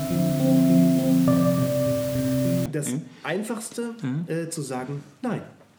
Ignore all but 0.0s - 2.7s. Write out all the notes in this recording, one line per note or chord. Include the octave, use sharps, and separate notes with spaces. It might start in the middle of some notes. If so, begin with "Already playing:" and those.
Already playing: D3 C4 E5
F3
C4
F3
C4
C3 D5
C3
C3
C3
F3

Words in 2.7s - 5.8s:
das ja. Einfachste äh, zu sagen, nein,